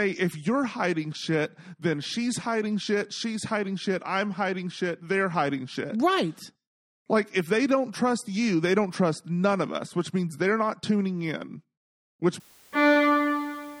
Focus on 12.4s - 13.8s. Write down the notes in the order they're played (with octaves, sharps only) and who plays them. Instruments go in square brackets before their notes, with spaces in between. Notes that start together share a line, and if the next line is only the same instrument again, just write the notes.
[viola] D4